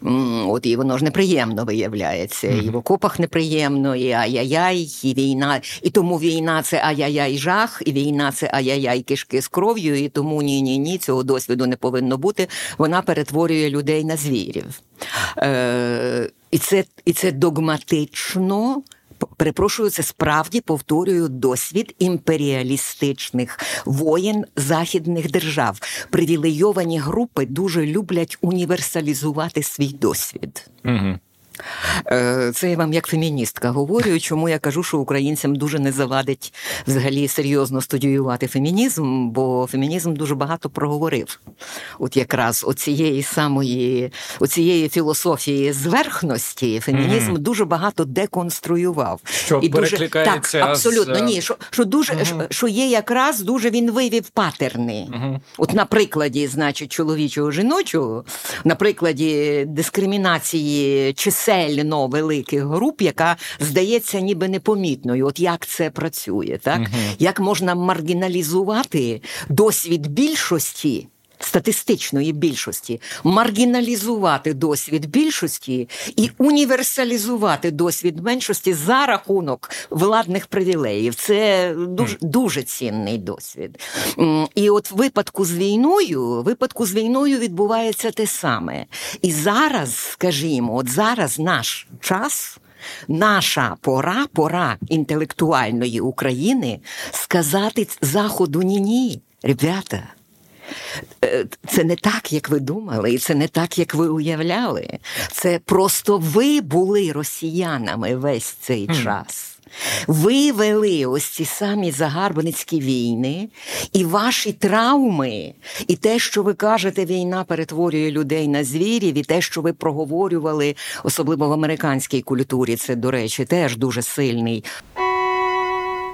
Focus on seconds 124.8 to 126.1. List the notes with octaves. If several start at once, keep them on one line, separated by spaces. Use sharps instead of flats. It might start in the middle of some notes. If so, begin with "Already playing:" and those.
F#4 B5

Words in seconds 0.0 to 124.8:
от і воно ж неприємно виявляється. І в окопах неприємно, і ай-яй-яй, і війна. І тому війна це ай-яй-яй жах, і війна це ай-яй-яй кишки з кров'ю, і тому ні, ні, ні, цього досвіду не повинно бути. Вона перетворює людей на звірів. Е, І це, І це догматично. Перепрошую, це справді повторюю досвід імперіалістичних воєн західних держав. Привілейовані групи дуже люблять універсалізувати свій досвід. Угу. Е, це я вам як феміністка говорю, чому я кажу, що українцям дуже не завадить взагалі серйозно студіювати фемінізм, бо фемінізм дуже багато проговорив. От якраз оцієї самої оцієї філософії зверхності фемінізм mm-hmm. дуже багато деконструював. Що І дуже так, абсолютно з... ні. Що що дуже mm-hmm. що, що є якраз дуже він вивів патерни. Mm-hmm. От на прикладі, значить, чоловічого жіночого, на прикладі дискримінації чисел чисельно великих груп, яка здається ніби непомітною. От як це працює, так угу. як можна маргіналізувати досвід більшості статистичної більшості, маргіналізувати досвід більшості і універсалізувати досвід меншості за рахунок владних привілеїв. Це дуже дуже цінний досвід. І от в випадку з війною, випадку з війною відбувається те саме. І зараз, скажімо, от зараз наш час. Наша пора, пора інтелектуальної України сказати Заходу ні-ні, ребята. Е, це не так, як ви думали, і це не так, як ви уявляли. Це просто ви були росіянами весь цей час. Ви вели ось ці самі загарбницькі війни, і ваші травми, і те, що ви кажете, війна перетворює людей на звірів, і те, що ви проговорювали, особливо в американській культурі, це, до речі, теж дуже сильний,